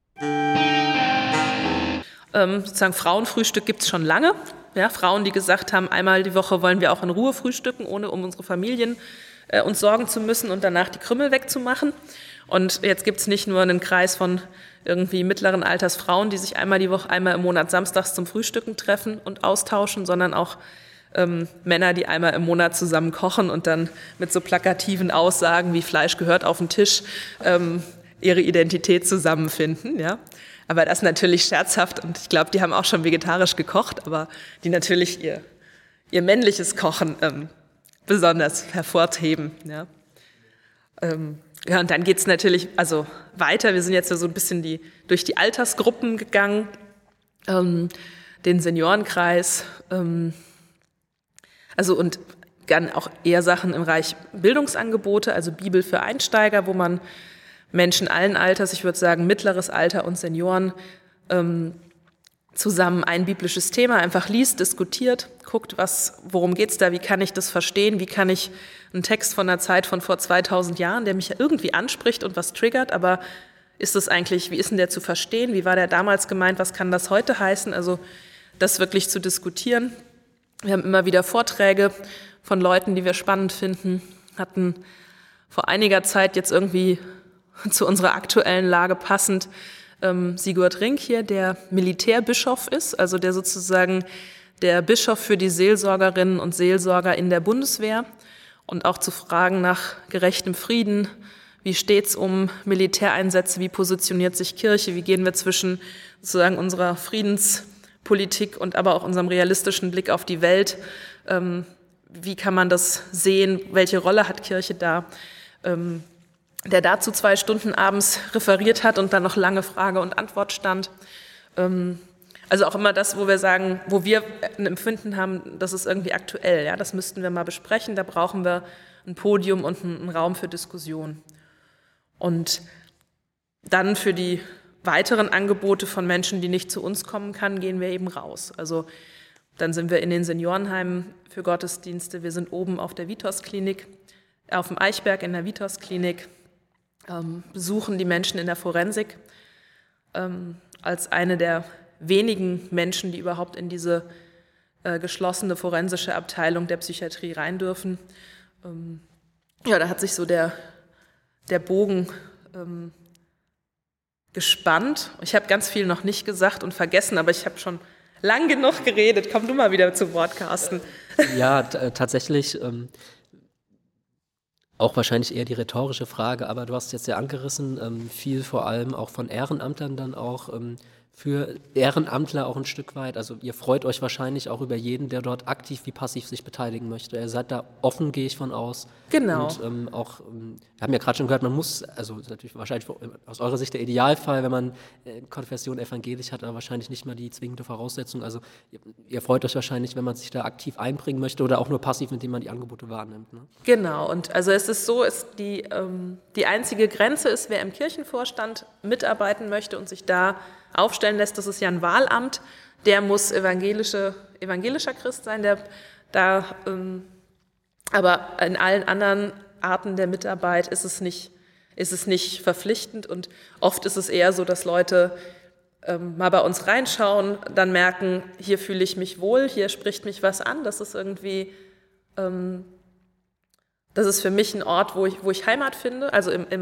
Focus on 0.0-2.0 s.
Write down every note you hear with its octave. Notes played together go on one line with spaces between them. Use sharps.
D3 G5
D#4
C4 D#4
D#3
E2